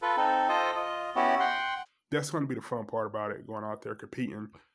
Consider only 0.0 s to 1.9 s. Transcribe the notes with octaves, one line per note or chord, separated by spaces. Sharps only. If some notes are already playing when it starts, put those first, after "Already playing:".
F4 A4 B4
C4 D#4 A4
F4 A4 C5 D#5
F4 D#5
B3 C#4 E4 F#4 G4
F#5 G5 C6